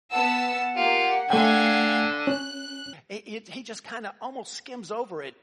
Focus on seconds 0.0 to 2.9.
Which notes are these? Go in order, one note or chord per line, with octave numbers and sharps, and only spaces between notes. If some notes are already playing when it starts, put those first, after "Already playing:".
B3 F#5 A5 E6
A#3 F4 G4
D3 A3 F5 G5 G#5 G#6
C#4 F#6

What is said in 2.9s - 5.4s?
it, it, he just kind of almost skims over it.